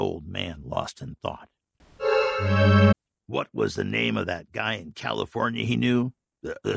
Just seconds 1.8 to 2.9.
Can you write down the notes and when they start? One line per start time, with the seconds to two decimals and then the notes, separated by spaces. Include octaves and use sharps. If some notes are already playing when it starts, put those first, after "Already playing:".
1.98 G#4 A4 C5 C#5 E6 F6
2.38 G2 G#3 C#5 E6 G6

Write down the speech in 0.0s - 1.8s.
old man lost in thought.